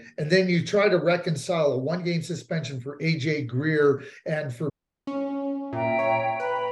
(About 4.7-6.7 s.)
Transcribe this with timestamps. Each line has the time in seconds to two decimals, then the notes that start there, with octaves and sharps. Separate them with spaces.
5.07 C#4
5.73 A#2 E5 G5 A#5
5.99 C#5
6.40 B4 A#5 B5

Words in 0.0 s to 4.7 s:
And then you try to reconcile a one game suspension for AJ Greer and for